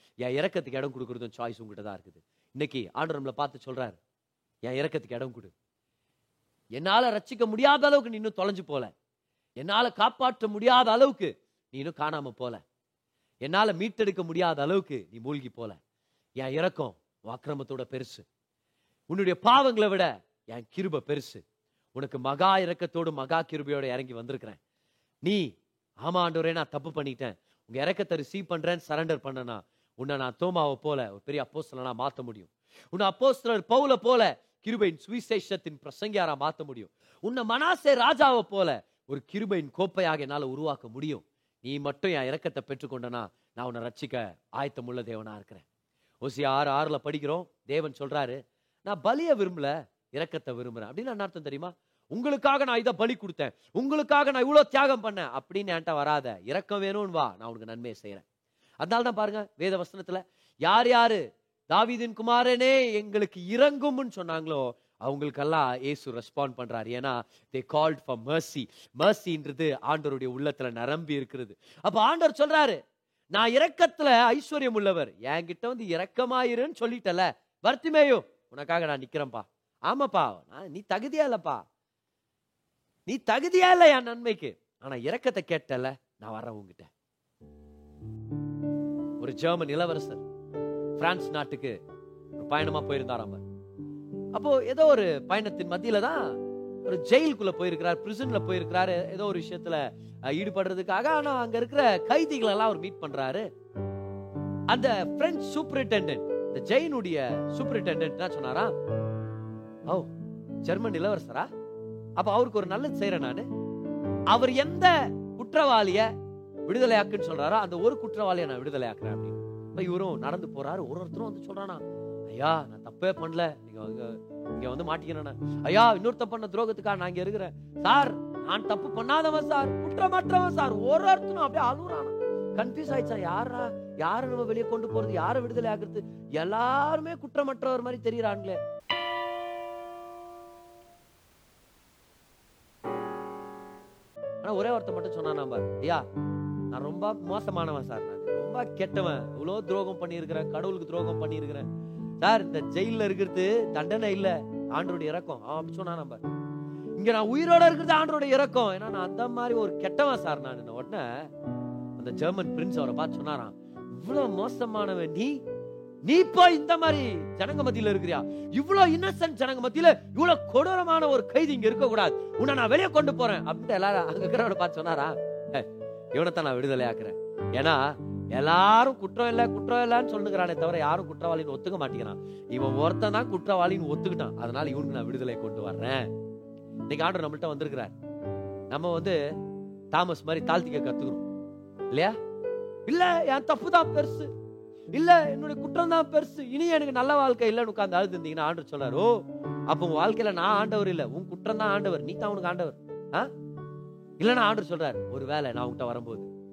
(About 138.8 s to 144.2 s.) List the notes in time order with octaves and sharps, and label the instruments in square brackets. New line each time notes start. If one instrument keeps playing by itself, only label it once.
[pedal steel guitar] F4 D5 B5
[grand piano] A#2 G3 C#4 F#4 G#4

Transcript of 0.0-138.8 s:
என் இறக்கத்துக்கு இடம் கொடுக்குறதும் சாய்ஸ் உங்ககிட்ட தான் இருக்குது. இன்னைக்கு ஆண்டவர் நம்மளை பார்த்து சொல்றாரு என் இறக்கத்துக்கு இடம் கொடு. என்னால ரசிக்க முடியாத அளவுக்கு நீ இன்னும் தொலைஞ்சு போல. என்னால காப்பாற்ற முடியாத அளவுக்கு நீ இன்னும் காணாம போல. என்னால மீட்டெடுக்க முடியாத அளவுக்கு நீ மூழ்கி போல. என் இறக்கம் அக்கிரமத்தோட பெருசு. உன்னுடைய பாவங்களை விட என் கிருபை பெருசு. உனக்கு மகா இறக்கத்தோடு மகா கிருபையோடு இறங்கி வந்திருக்கிறேன். நீ ஆமா ஆண்டவரே நான் தப்பு பண்ணிட்டேன். உங்க இறக்கத்தை ரிசீவ் பண்றேன் சரண்டர் பண்ணனா. உன்னை நான் தோமாவை போல ஒரு பெரிய அப்போஸ்தலனா மாற்ற முடியும். உன்னை அப்போஸ்தலர் பவுல போல கிருபையின் சுவிசேஷத்தின் பிரசங்கியாரா மாற்ற முடியும். உன்னை மனாசே ராஜாவை போல ஒரு கிருபையின் கோப்பையாக என்னால் உருவாக்க முடியும். நீ மட்டும் என் இறக்கத்தை பெற்றுக்கொண்டனா நான் உன்னை ரட்சிக்க ஆயத்தமுள்ள தேவனா இருக்கிறேன். ஓசி ஆறு ஆறுல படிக்கிறோம். தேவன் சொல்றாரு நான் பலிய விரும்பல இறக்கத்தை விரும்புறேன். அப்படின்னு என்ன அர்த்தம் தெரியுமா? உங்களுக்காக நான் இதை பலி கொடுத்தேன். உங்களுக்காக நான் இவ்வளவு தியாகம் பண்ணேன். அப்படின்னு என்கிட்ட வராத இறக்கம் வேணும்னு வா நான் உனக்கு நன்மையை செய்யறேன் அதனால தான் பாருங்க வேத வசனத்துல யார் யாரு தாவிதின் குமாரனே எங்களுக்கு இறங்கும்னு சொன்னாங்களோ அவங்களுக்கெல்லாம் ஏசு ரெஸ்பாண்ட் பண்றாரு. ஏன்னா தே கால்ட் ஃபார் மர்சி மர்சின்றது ஆண்டவருடைய உள்ளத்துல நிரம்பி இருக்கிறது. அப்ப ஆண்டவர் சொல்றாரு நான் இரக்கத்துல ஐஸ்வர்யம் உள்ளவர். என்கிட்ட வந்து இரக்கமாயிருன்னு சொல்லிட்டல. வர்த்திமேயோ? உனக்காக நான் நிற்கிறேன்ப்பா ஆமாப்பா நான் நீ தகுதியா இல்லப்பா. நீ தகுதியா இல்ல என் நன்மைக்கு. ஆனா இறக்கத்தை கேட்டல நான் வர்றேன் உங்ககிட்ட ஒரு ஜெர்மன் இளவரசர் பிரான்ஸ் நாட்டுக்கு ஒரு பயணமா போயிருந்தாராம் அப்போ ஏதோ ஒரு பயணத்தின் மத்தியில தான் ஒரு ஜெயிலுக்குள்ள போயிருக்கிறார் பிரிசன்ல போயிருக்கிறாரு ஏதோ ஒரு விஷயத்துல ஈடுபடுறதுக்காக. ஆனா அங்க இருக்கிற கைதிகள் எல்லாம் அவர் மீட் பண்றாரு. அந்த பிரெஞ்சு சூப்பரிண்டென்டென்ட் இந்த ஜெயினுடைய சூப்பரிண்டென்டென்ட் என்ன சொன்னாரா? ஓ ஜெர்மன் இளவரசரா? அப்ப அவருக்கு ஒரு நல்லது செய்யறேன் நானு. அவர் எந்த குற்றவாளிய விடுதலை ஆக்குன்னு சொல்றாரோ அந்த ஒரு குற்றவாளிய நான் விடுதலை ஆக்குறேன் அப்படின்னு. இப்ப இவரும் நடந்து போறாரு. ஒரு ஒருத்தரும் வந்து சொல்றானா ஐயா நான் தப்பே பண்ணல. நீங்க இங்க வந்து மாட்டிக்கிறேன் ஐயா இன்னொருத்த பண்ண துரோகத்துக்காக நான் இங்க இருக்கிறேன். சார் நான் தப்பு பண்ணாதவன் சார். குற்றமற்றவன் சார். ஒரு ஒருத்தனும் அப்படியே அழுகுறானா. கன்ஃபியூஸ் ஆயிடுச்சா? யாரா யாரை நம்ம வெளியே கொண்டு போறது? யாரை விடுதலை ஆக்குறது? எல்லாருமே குற்றமற்றவர் மாதிரி தெரியறாங்களே.